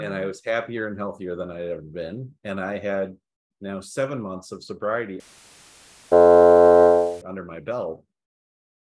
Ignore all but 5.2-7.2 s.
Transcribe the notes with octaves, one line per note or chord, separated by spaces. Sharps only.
F2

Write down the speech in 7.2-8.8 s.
under my belt.